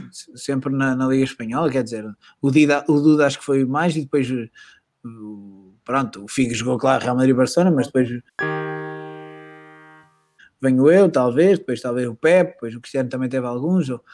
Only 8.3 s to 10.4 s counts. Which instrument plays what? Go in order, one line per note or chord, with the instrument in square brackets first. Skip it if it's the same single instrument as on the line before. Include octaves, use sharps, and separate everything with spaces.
[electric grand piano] D#3 G4 G#6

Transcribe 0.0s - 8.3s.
sempre na, na, Liga Espanhola, quer dizer, o, Dida, o Duda acho que foi mais, e depois. Pronto, o Figo jogou claro Real Madrid e Barcelona, mas depois